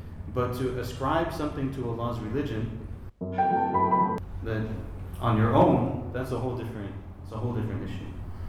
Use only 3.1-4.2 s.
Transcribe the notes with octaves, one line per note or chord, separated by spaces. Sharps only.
F#2
G5
F#3 A3
A5
F#2 B5
B5
F#3 A3